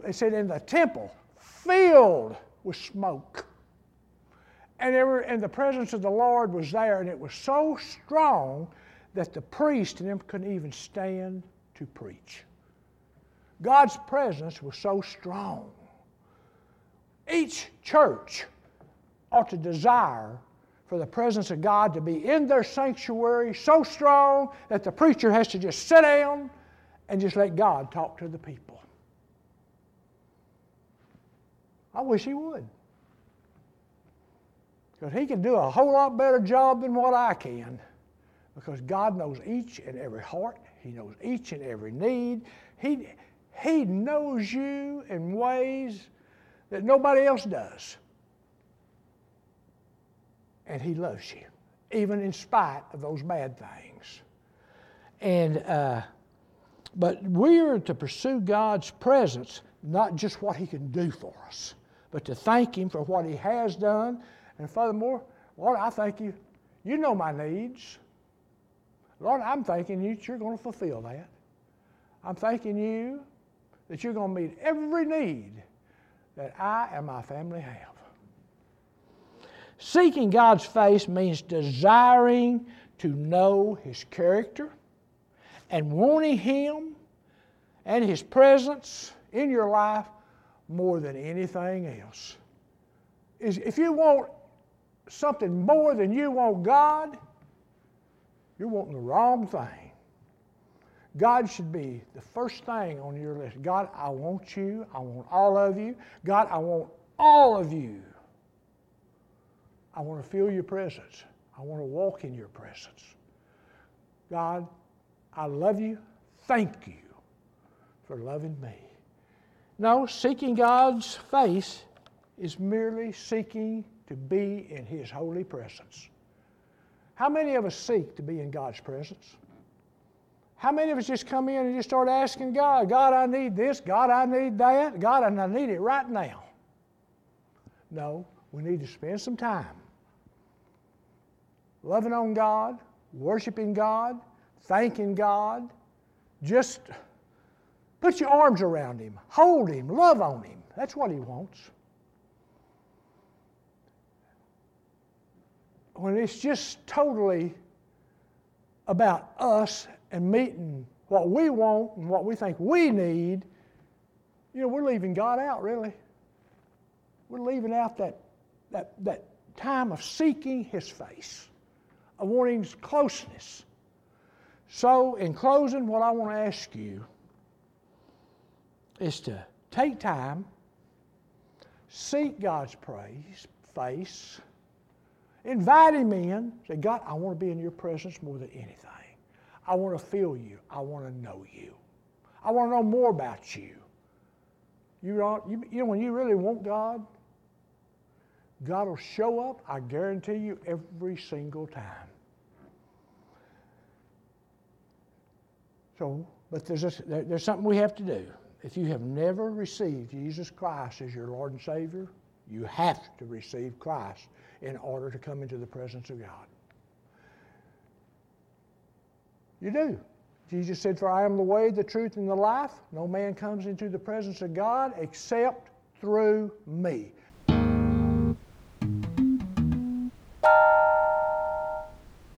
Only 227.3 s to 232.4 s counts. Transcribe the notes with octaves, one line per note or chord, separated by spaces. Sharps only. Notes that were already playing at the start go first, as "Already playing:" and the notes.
D#2 G#2 D#3
G#2
E3
C4
F#3
D#2
B3
D#5 G5 A5 A#5 F6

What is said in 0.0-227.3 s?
It said, in the temple, filled with smoke. And, were, and the presence of the Lord was there, and it was so strong that the priest and them couldn't even stand to preach. God's presence was so strong. Each church ought to desire for the presence of God to be in their sanctuary so strong that the preacher has to just sit down and just let God talk to the people. I wish He would. Because He can do a whole lot better job than what I can. Because God knows each and every heart, He knows each and every need. He, he knows you in ways that nobody else does. And He loves you, even in spite of those bad things. And, uh, but we're to pursue God's presence, not just what He can do for us, but to thank Him for what He has done. And furthermore, Lord, I thank you. You know my needs. Lord, I'm thanking you that you're going to fulfill that. I'm thanking you that you're going to meet every need that I and my family have. Seeking God's face means desiring to know His character and wanting Him and His presence in your life more than anything else. If you want something more than you want God, you're wanting the wrong thing. God should be the first thing on your list. God, I want you. I want all of you. God, I want all of you. I want to feel your presence. I want to walk in your presence. God, I love you. Thank you for loving me. No, seeking God's face is merely seeking to be in His holy presence. How many of us seek to be in God's presence? How many of us just come in and just start asking God, God, I need this, God, I need that, God, and I need it right now? No, we need to spend some time loving on God, worshiping God, thanking God. Just put your arms around Him, hold Him, love on Him. That's what He wants. When it's just totally about us and meeting what we want and what we think we need, you know, we're leaving God out, really. We're leaving out that, that, that time of seeking His face, of wanting His closeness. So, in closing, what I want to ask you is to take time, seek God's praise, face, invite Him in, say, God, I want to be in your presence more than anything. I want to feel you. I want to know you. I want to know more about you. You know, you, you know, when you really want God, God will show up, I guarantee you, every single time. So, but there's, there's something we have to do. If you have never received Jesus Christ as your Lord and Savior, you have to receive Christ in order to come into the presence of God. You do. Jesus said, For I am the way, the truth, and the life. No man comes into the presence of God except through me.